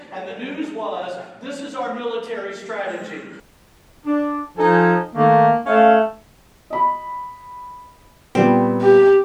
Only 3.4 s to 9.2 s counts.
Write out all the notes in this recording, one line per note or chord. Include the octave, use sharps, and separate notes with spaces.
D4
F3 D#4 A4 G#5
D#3 A3 A#3
A3 C#4 F5
D#5 B5
A#2 G3 B3 C4
G4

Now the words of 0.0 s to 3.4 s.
And the news was this is our military strategy.